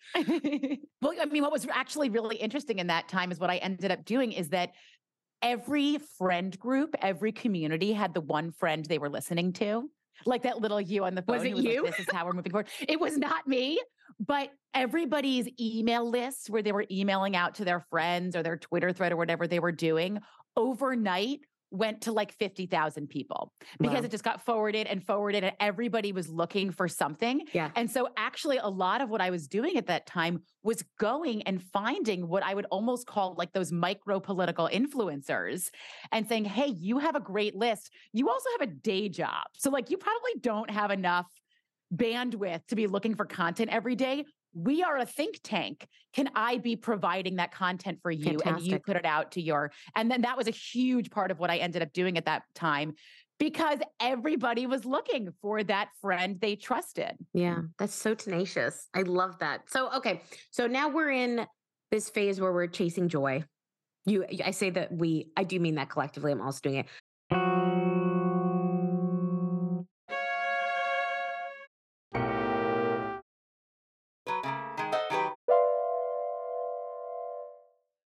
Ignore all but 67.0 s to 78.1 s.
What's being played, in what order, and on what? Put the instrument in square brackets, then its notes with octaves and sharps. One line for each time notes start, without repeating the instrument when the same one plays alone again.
[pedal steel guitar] F3 F#3 F#4
[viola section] C#5 [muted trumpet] F5
[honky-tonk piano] B1 G5 C#7 [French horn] A2 [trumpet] G4 [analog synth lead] A#4
[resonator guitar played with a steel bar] F#3 B4
C#3 A3 A#3
D#3 G#3
A4 C5 D#5 F#5
D#3 F#3 G4 B4
[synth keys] B4 D5 E5 F5 C6